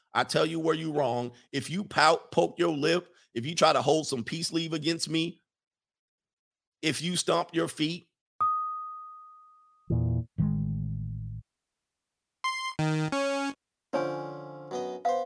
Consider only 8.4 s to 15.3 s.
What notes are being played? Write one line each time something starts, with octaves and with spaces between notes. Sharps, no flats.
D#6
E2 A#2 E3
A1 D#3 E3 G#3
C6
D#3
C#4
D3 F3 C#4 D4 C#5 G#5
F#2 B3 D#5
B3 C5 F5